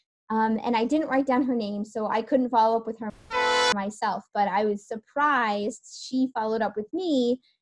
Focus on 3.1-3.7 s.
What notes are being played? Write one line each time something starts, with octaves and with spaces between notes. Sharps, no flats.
A3 C4 F4 A4 B4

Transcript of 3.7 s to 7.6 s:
myself. But I was surprised she followed up with me